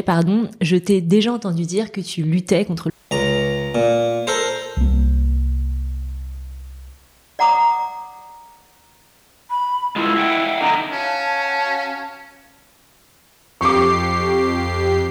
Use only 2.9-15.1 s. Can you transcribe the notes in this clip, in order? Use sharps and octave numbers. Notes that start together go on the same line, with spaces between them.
C#2 A#5
A#2
A4 A#4 C5
C2 A#3
D5 F#5 A#5 D6 D#6
B5
G#3 A3 E4 F4
E5 F#5 G5
D3 D#4 E4 A#5
C#4 F#4 F5 A5
F2 G4 C#6 D6 C7